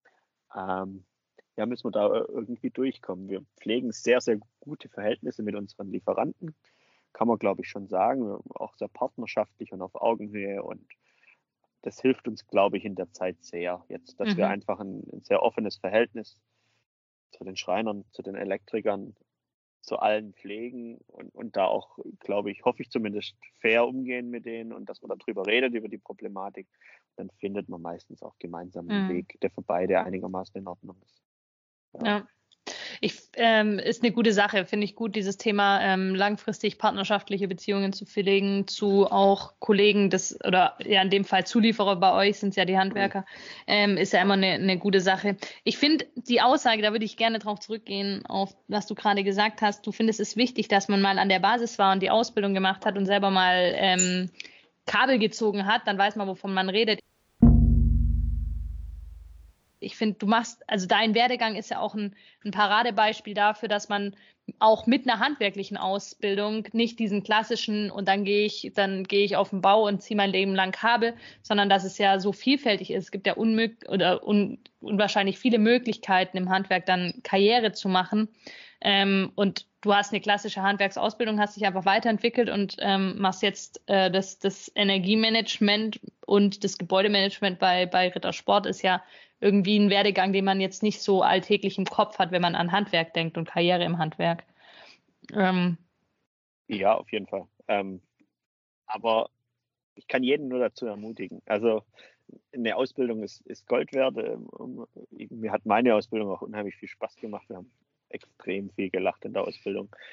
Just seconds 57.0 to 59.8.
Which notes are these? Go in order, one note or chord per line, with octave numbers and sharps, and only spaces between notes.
G#1 D2 A#3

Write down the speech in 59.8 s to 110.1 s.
Ich finde, du machst, also dein Werdegang ist ja auch ein, ein Paradebeispiel dafür, dass man auch mit einer handwerklichen Ausbildung nicht diesen klassischen und dann gehe ich, dann gehe ich auf den Bau und ziehe mein Leben lang Kabel, sondern dass es ja so vielfältig ist. Es gibt ja unmöglich oder un, unwahrscheinlich viele Möglichkeiten im Handwerk dann Karriere zu machen. Ähm, und du hast eine klassische Handwerksausbildung, hast dich einfach weiterentwickelt und ähm, machst jetzt äh, das, das Energiemanagement und das Gebäudemanagement bei, bei Rittersport ist ja irgendwie ein Werdegang, den man jetzt nicht so alltäglich im Kopf hat, wenn man an Handwerk denkt und Karriere im Handwerk. Ähm, ja, auf jeden Fall. Ähm, aber ich kann jeden nur dazu ermutigen. Also eine Ausbildung ist, ist Gold wert. Ähm, mir hat meine Ausbildung auch unheimlich viel Spaß gemacht. Wir haben extrem viel gelacht in der Ausbildung